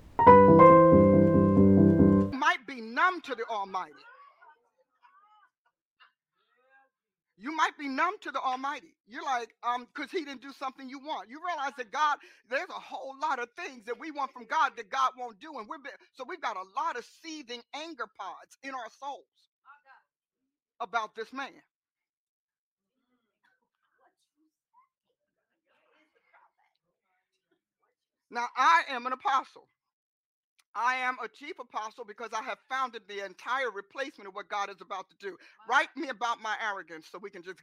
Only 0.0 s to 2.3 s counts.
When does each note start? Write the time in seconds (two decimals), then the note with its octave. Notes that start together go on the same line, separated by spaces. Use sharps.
0.19 A#5
0.26 G2 B4 B5
0.48 E3
0.59 C5 C6
0.69 E3
0.92 G2
1.13 E3
1.34 G2
1.57 G2
1.77 E3
1.99 G2